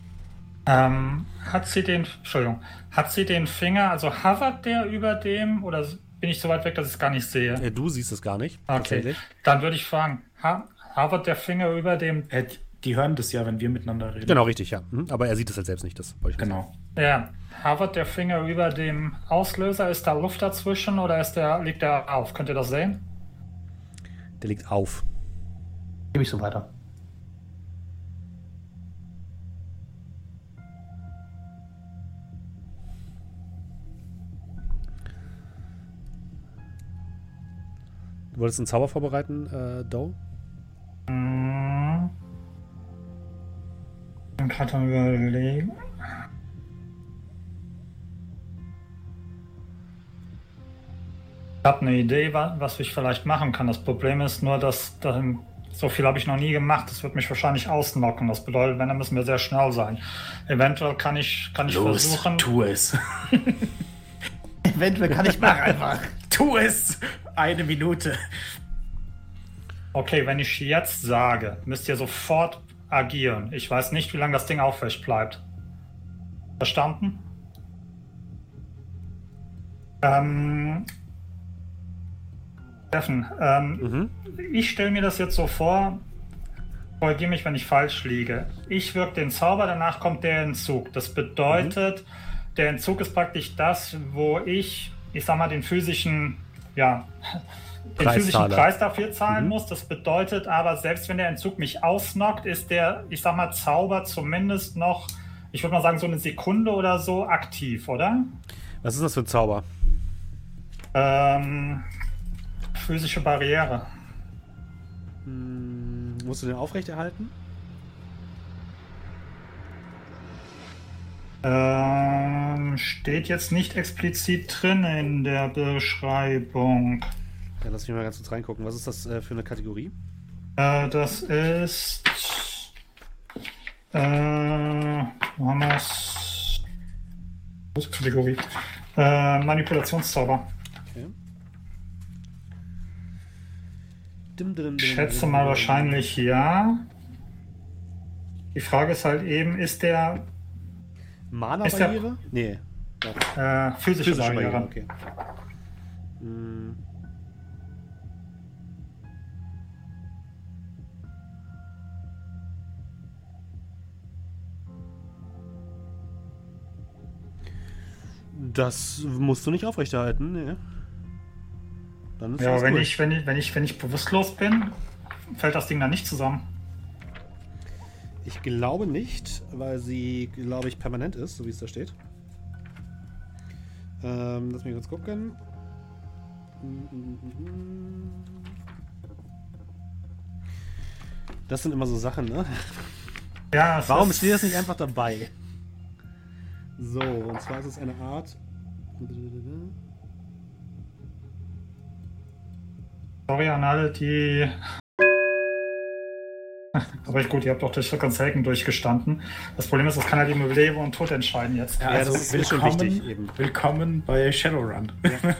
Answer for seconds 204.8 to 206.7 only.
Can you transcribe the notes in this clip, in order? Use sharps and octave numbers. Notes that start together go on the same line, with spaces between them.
F#4 D5 G#6 D#7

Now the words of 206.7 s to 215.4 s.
Aber gut, ihr habt auch durch Circle Selken durchgestanden. Das Problem ist, das kann halt eben über Leben und Tod entscheiden jetzt. Ja, das ist- ist schon wichtig, eben. Willkommen bei Shadowrun.